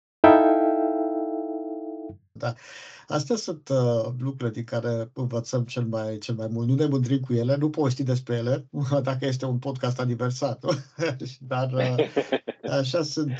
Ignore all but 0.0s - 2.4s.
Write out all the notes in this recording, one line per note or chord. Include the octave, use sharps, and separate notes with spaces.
D#4 E4 A4 E5 F5 G5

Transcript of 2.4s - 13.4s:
Dar astea sunt uh, lucruri din care învățăm cel mai, cel mai mult. Nu ne mândrim cu ele, nu povesti despre ele, dacă este un podcast aniversat. Dar uh, așa sunt.